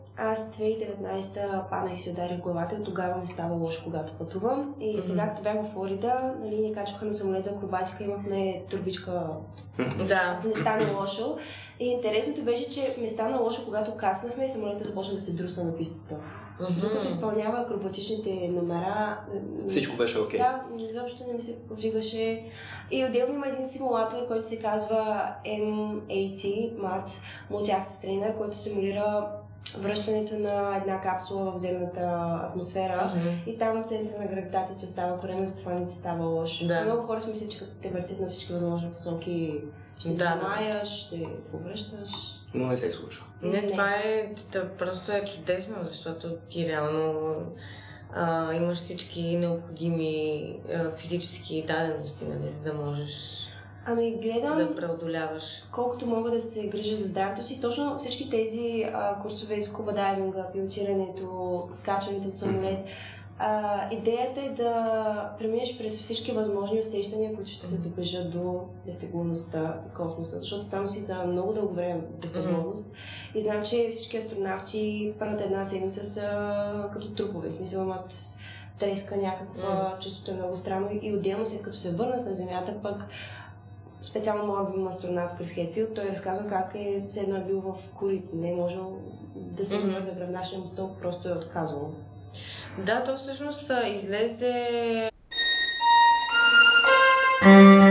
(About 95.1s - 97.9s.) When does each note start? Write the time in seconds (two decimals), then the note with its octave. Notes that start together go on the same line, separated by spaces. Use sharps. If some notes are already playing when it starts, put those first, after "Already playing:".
95.33 A#6
95.82 A#5
96.32 F6
96.86 C5
97.42 G3